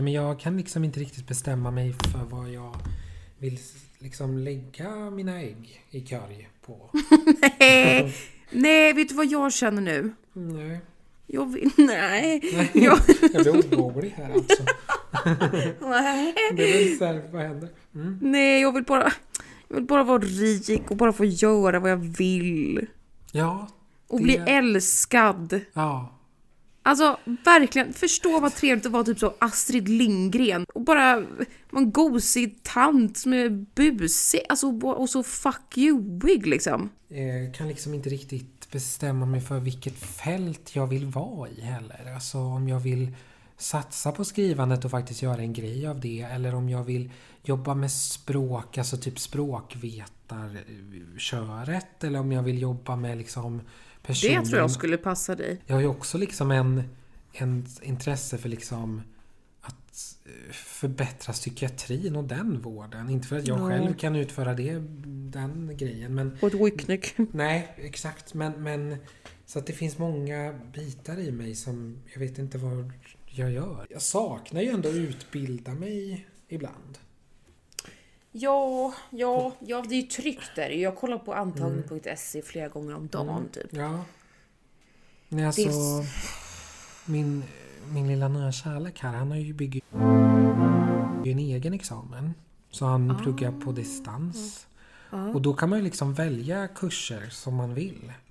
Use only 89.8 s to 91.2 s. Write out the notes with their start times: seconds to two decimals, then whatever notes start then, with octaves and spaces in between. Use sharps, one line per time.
89.94 A2 A3 C4
90.55 A#2 F3 C4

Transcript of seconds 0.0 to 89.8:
men jag kan liksom inte riktigt bestämma mig för vad jag vill liksom lägga mina ägg i korg på. Nej, nej, vet du vad jag känner nu? Nej. Jag vill, nej, jag, Jag blir orolig här alltså. nej, Det är så här, vad händer? Mm. nej, jag vill bara, jag vill bara vara rik och bara få göra vad jag vill. Ja. Och Det- bli älskad. Ja. Alltså verkligen, förstå vad trevligt att vara typ så Astrid Lindgren och bara vara en gosig tant som är busig alltså, och så fuck you-ig liksom. Jag kan liksom inte riktigt bestämma mig för vilket fält jag vill vara i heller. Alltså om jag vill satsa på skrivandet och faktiskt göra en grej av det. Eller om jag vill jobba med språk, alltså typ språkvetarköret. Eller om jag vill jobba med liksom personen. Det tror jag skulle passa dig. Jag har ju också liksom en, en intresse för liksom att eh, förbättra psykiatrin och den vården. Inte för att jag Ja. själv kan utföra det, den grejen. Men Och ett. Nej, exakt. Men, men så att det finns många bitar i mig som jag vet inte vad jag gör. Jag saknar ju ändå att utbilda mig ibland. Ja, ja, ja, det är ju tryggt där. Jag kollar på antagning.se flera gånger om dagen Mm. typ. Ja. Nej, alltså, Det min, min lilla nya kärlek här, han har ju bygger